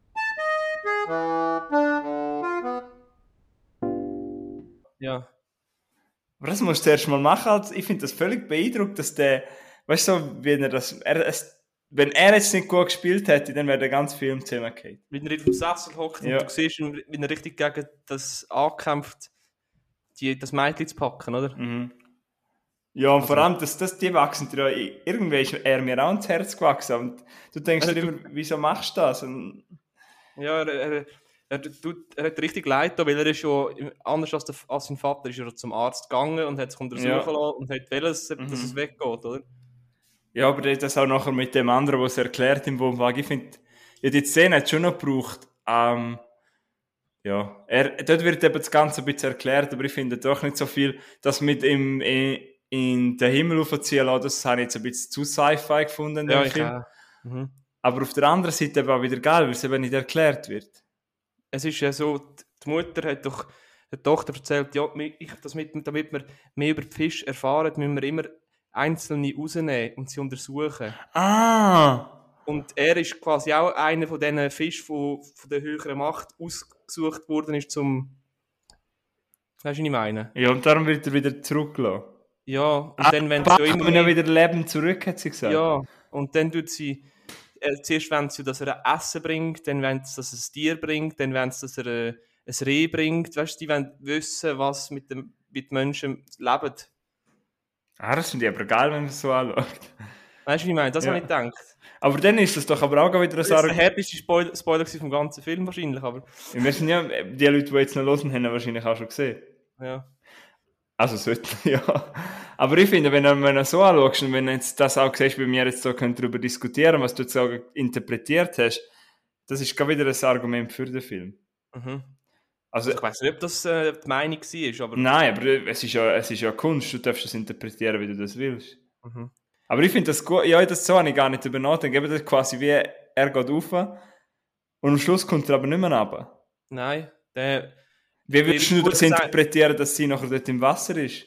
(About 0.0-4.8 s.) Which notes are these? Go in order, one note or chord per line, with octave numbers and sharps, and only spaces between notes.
A5
D#5
G#4
E3
D4
D3
F4
B3
C2 A2 B3 D4 F4 G4